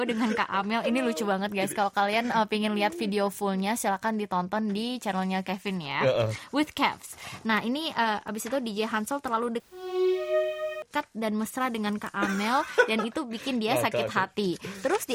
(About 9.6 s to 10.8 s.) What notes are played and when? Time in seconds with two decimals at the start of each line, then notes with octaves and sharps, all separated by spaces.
9.70 F#4
10.11 D#5
10.40 D#5